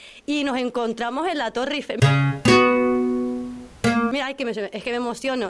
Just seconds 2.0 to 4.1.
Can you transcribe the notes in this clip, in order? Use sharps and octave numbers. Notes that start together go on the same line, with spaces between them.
C#3
B3 F#4
A#3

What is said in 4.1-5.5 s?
Mira, ay, que me- es que me emociono.